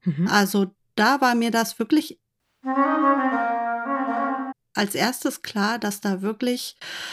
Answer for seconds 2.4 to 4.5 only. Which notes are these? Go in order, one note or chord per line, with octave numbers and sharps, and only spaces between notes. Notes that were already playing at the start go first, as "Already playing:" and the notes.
C4
C#4
D#4
C#4
C4
A#3
C#4
C4
A#3
C#4
C4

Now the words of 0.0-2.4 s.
Mhm. Also da war mir das wirklich